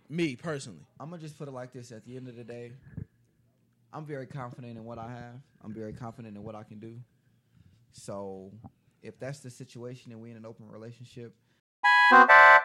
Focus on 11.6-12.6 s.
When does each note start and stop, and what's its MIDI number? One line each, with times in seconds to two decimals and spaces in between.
11.84 12.11 80
11.84 12.11 83
12.12 12.22 59
12.12 12.22 60
12.12 12.22 66
12.12 12.22 72
12.29 12.57 72
12.29 12.57 74
12.29 12.57 76
12.29 12.57 78
12.29 12.57 81